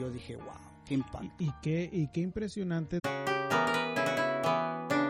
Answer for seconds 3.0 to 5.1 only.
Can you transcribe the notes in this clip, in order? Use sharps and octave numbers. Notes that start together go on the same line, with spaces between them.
C#3 F#4
G4
E3 B3 A#4
A#4
B4
C#3 E4
F#4
E4
E3 B3
C#3 D4